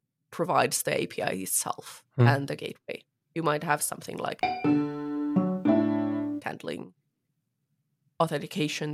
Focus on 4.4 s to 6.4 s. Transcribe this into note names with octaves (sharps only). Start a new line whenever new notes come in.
F#5 D7
D3 A4
F#3
A2 D4 E4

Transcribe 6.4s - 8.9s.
handling authentication